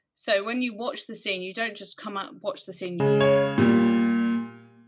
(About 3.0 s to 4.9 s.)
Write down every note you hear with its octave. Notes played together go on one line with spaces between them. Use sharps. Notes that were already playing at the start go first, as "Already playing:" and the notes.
Already playing: C#3 G#3
C#5
A#2 G3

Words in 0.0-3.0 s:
So when you watch the scene, you don't just come out watch the scene.